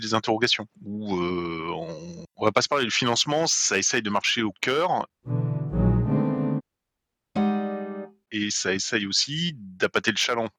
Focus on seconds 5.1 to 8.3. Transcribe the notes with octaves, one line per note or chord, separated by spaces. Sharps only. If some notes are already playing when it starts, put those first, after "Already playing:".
B2 D3 E3
A#1 D#3 F#3 G#3
D3 D#3 G#3 A3 B3 C4
G3 G#3 D#4 D5 F#5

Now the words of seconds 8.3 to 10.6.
et ça essaye aussi d'appâter le chaland.